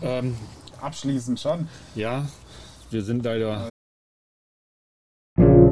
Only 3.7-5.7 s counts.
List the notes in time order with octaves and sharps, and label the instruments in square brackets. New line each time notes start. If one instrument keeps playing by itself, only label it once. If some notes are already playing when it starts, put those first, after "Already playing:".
[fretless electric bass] A#1 A#2 C#3 [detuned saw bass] F3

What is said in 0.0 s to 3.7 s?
Ähm, Abschließend schon. ja, wir sind leider.